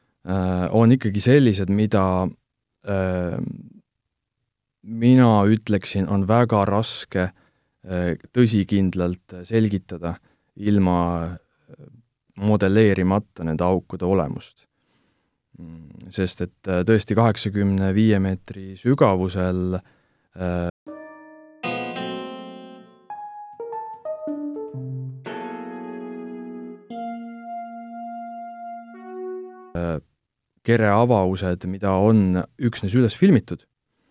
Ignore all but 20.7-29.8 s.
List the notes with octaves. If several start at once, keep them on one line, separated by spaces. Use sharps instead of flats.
D#4 D5
F3 G#3 A#3 B3
F#3 A3 C4
G#5
A#4
A5
D#5
D4
A4
C3
F#3 A#3 B3 E4 G#4 A4 C#5
A#3 F5
F#4